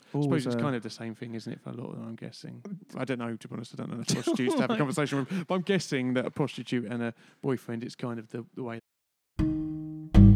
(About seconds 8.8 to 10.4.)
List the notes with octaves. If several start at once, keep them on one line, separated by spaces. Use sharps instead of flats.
D#3
G#1 G3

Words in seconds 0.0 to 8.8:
I suppose it's uh, kind of the same thing, isn't it? For a lot of them, I'm guessing. I don't know. To be honest, I don't know enough prostitutes to have a conversation with. But I'm guessing that a prostitute and a boyfriend, it's kind of the, the way